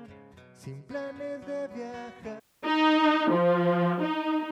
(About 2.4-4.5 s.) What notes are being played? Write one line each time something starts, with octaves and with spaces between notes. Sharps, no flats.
D#4
F3
D#4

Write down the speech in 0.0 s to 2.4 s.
sin planes de viajar.